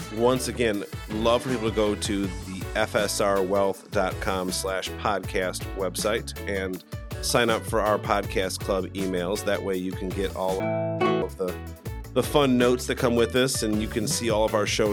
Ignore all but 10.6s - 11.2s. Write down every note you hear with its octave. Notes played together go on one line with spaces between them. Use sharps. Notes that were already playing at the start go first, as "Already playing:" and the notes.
Already playing: A2 E3 E4
A2 E3 F#4